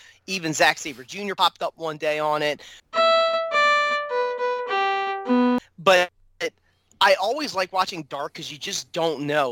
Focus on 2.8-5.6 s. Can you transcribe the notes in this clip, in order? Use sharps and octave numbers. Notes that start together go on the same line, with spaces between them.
E5
D5
B4
B4
G4
B3